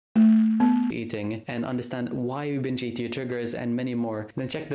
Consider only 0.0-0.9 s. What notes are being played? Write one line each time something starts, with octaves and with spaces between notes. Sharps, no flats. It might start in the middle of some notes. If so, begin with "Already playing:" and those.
A3
B3